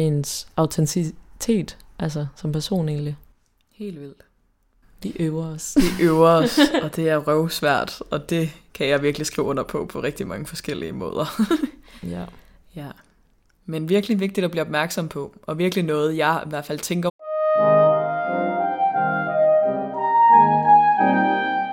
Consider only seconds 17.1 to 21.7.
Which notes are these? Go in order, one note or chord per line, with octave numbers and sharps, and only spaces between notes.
D#5
C3 D#3 G#3 D#4
F5
G2 F3 C4 D#4
G5
C3 D#3 G3 C4 F5
D#5
C#2 C3 G3 G5
A#5
G#2 D#3 A#3 G#5
G#5
A#2 G3 C4 D#4 G5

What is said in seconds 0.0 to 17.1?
ens autenticitet, altså som person egentlig. Helt vildt. Vi øver os. Vi øver os, og det er røvsvært, og det kan jeg virkelig skrive under på på rigtig mange forskellige måder. ja. Ja. Men virkelig vigtigt at blive opmærksom på, og virkelig noget, jeg i hvert fald tænker